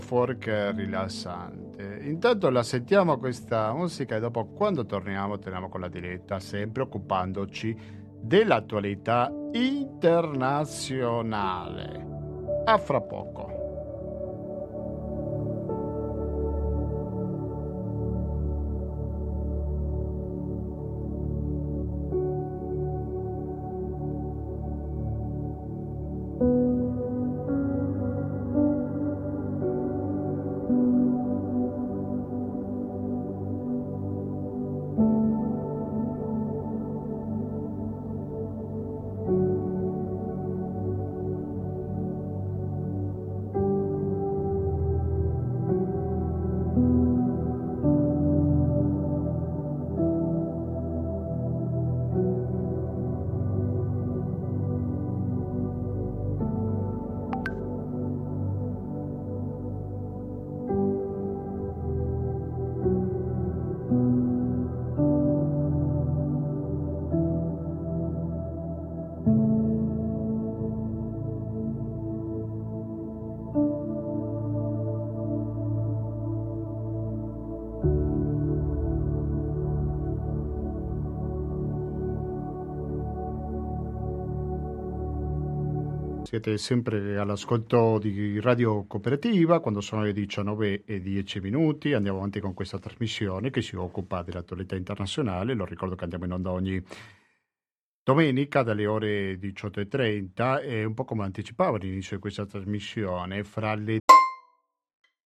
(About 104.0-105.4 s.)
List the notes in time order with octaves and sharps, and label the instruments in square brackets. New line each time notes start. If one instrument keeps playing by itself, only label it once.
[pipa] C6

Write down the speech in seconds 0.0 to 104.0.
fuorché rilassante. Intanto la sentiamo questa musica e dopo quando torniamo torniamo con la diretta sempre occupandoci dell'attualità internazionale. A fra poco. Siete sempre all'ascolto di Radio Cooperativa quando sono le 19 e 10 minuti. Andiamo avanti con questa trasmissione che si occupa dell'attualità internazionale. Lo ricordo che andiamo in onda ogni Domenica dalle ore 18.30 e un po' come anticipavo all'inizio di questa trasmissione, fra le